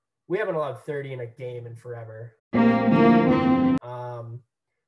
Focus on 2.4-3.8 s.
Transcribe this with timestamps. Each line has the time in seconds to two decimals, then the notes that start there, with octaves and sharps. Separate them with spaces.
2.54 A#1 A#2 A3 A#3 C4 G4
2.91 D2 D3 F3 A#3 C4 E4
3.28 G1 F2 E3 C4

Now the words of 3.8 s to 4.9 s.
Um,